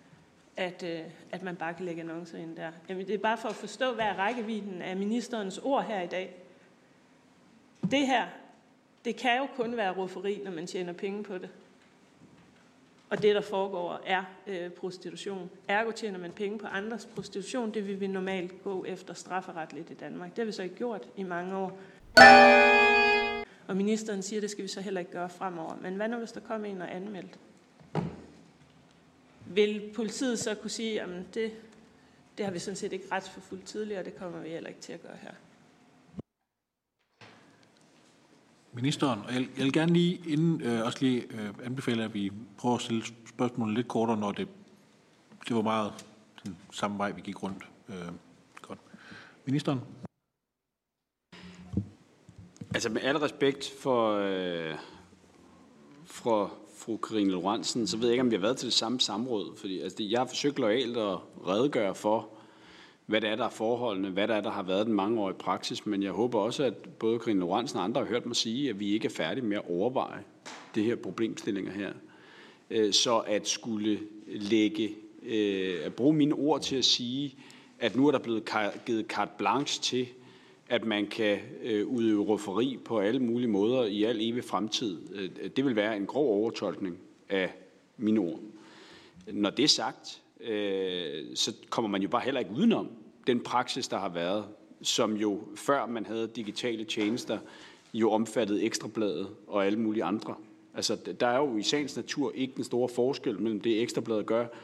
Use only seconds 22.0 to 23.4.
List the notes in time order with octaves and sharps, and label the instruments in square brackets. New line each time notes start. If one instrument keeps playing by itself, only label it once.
[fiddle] A#3 G#4 [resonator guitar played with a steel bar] B3 D5 [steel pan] E5 G5 [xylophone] F#6 A6